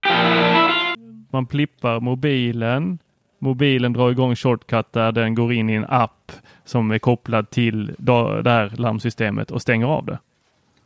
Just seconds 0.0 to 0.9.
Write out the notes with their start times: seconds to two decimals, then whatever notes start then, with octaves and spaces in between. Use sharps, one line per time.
0.05 G4
0.10 A#2 F3 F4
0.24 E4
0.40 D4
0.54 E4
0.69 F4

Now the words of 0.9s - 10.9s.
man plippar mobilen, mobilen drar igång shortcut där den går in i en app som är kopplad till det här larmsystemet och stänger av det.